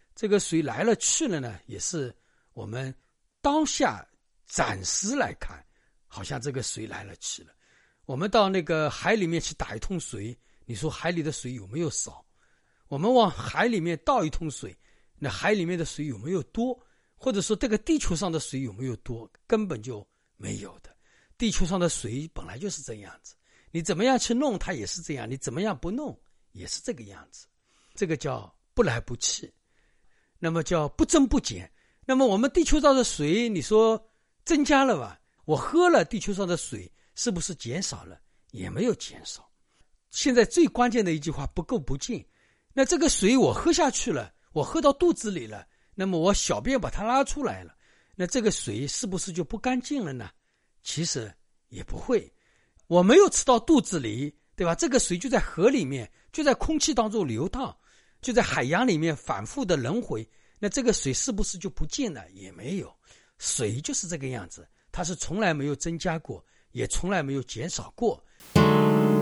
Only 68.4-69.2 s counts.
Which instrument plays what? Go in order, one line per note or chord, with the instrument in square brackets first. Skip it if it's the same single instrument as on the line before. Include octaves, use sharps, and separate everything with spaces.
[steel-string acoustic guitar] D3 F#3 G#3 A3 D4 D#4